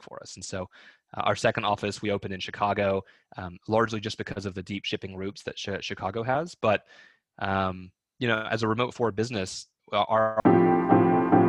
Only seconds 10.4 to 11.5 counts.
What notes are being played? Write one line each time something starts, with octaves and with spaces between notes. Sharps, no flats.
A2 F3 C4 G4
A2 F3 C4 G4
A2 F3 C4 G4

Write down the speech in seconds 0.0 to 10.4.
for us. And so, uh, our second office we opened in Chicago, um, largely just because of the deep shipping routes that sh- Chicago has. But um, you know, as a remote forward business, our